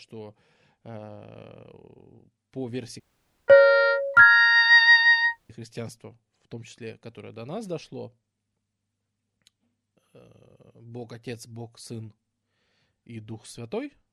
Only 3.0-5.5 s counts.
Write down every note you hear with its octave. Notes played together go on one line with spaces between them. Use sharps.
A#4 C#5
A#5 F6 G#6